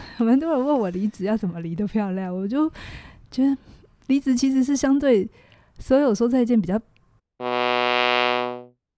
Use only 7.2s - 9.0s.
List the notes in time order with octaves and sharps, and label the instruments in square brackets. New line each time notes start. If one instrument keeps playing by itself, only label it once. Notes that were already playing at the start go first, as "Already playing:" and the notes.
[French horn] B2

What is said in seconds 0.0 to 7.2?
很多人问我离职要怎么离得漂亮，我就。觉得离职其实是相对所有说再见比较